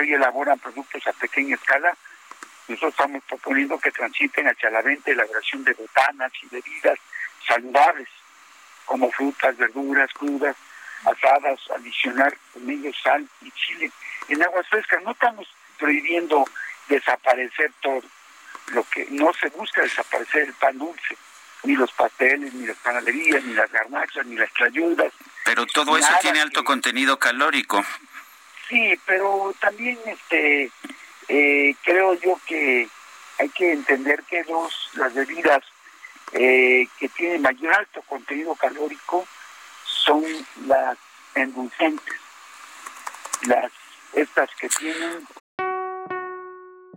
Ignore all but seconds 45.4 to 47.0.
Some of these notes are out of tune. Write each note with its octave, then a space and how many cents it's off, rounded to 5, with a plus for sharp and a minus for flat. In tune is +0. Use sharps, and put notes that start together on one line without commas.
F#4 +20
F#4 -10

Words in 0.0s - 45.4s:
hoy elaboran productos a pequeña escala, nosotros estamos proponiendo que transiten hacia la venta y elaboración de botanas y bebidas saludables, como frutas, verduras, crudas, asadas, adicionar con ellos sal y chile. En aguas frescas no estamos prohibiendo desaparecer todo. Lo que no se busca es desaparecer el pan dulce, ni los pasteles, ni las panaderías, ni las garnachas, ni las trayudas. Pero todo eso tiene alto contenido calórico. Sí, pero también este eh, creo yo que hay que entender que dos las bebidas eh, que tienen mayor alto contenido calórico son las endulzantes, las estas que tienen.